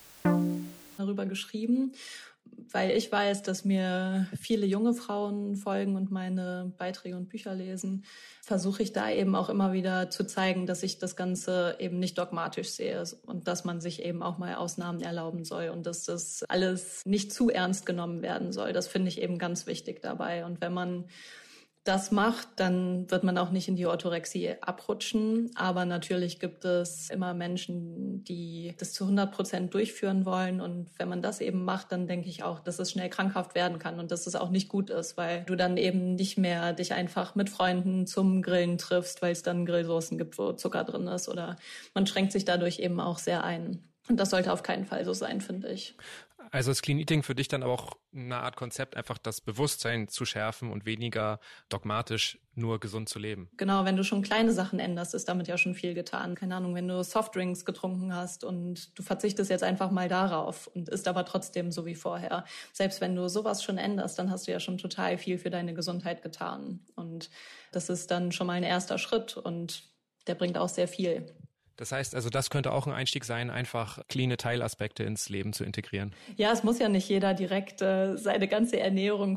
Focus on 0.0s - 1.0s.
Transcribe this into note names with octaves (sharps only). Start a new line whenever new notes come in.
F3 D4